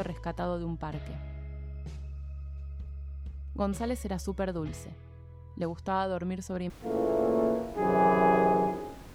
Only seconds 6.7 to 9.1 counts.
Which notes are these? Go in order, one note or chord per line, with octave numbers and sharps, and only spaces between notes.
A#2 C#3 E3 A3 A#3
F#2 C3 D#3 E3 G#4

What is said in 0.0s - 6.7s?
rescatado de un parque. González era súper dulce. Le gustaba dormir sobre